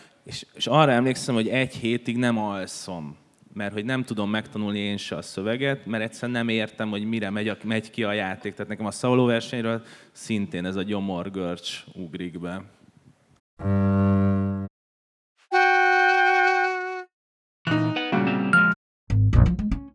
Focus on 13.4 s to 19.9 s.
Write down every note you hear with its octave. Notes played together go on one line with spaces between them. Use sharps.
G2
F#4 G5
A#2 E3 D#4 F#6
B4 F#5
A#2 C#3 G3 F#4
G3 C4
F3 G#3 F6
G#1
A#1 F#2
F3
G#3
C#4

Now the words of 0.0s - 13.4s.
És, és arra emlékszem, hogy egy hétig nem alszom, mert hogy nem tudom megtanulni én se a szöveget, mert egyszerűen nem értem, hogy mire megy, a, megy ki a játék. Tehát nekem a szóló versenyről szintén ez a gyomorgörcs ugrik be.